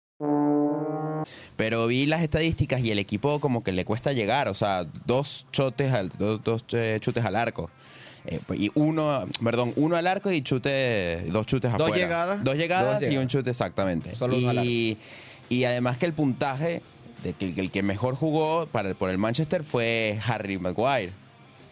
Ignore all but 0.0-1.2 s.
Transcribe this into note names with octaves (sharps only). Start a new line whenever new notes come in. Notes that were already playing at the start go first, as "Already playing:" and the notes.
D3
D#3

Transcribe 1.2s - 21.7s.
Pero vi las estadísticas y el equipo como que le cuesta llegar, o sea, dos chotes al, dos, dos eh, chutes al arco. Eh, y uno, perdón, uno al arco y chute, dos chutes Dos afuera. llegadas. Dos llegadas Dos y llegadas. un chute exactamente. Solo al arco. y, y además que el puntaje de que, que el que mejor jugó para el- por el Manchester fue Harry Maguire.